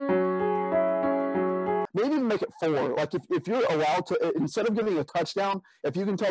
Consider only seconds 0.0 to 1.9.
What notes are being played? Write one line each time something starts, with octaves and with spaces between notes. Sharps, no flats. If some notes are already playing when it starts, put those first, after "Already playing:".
Already playing: C#4
F#3
G#4
E4
C#4
F#3
G#4